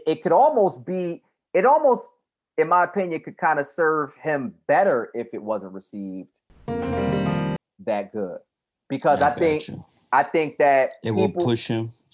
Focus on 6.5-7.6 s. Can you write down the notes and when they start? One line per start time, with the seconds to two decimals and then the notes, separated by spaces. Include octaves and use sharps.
6.68 F2 A#3
6.82 F1 C4
6.93 A#3
6.97 G3
7.07 D#3
7.12 G3
7.26 D#3 F3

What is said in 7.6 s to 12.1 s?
that good. Because I, got think you. I think that it will push him.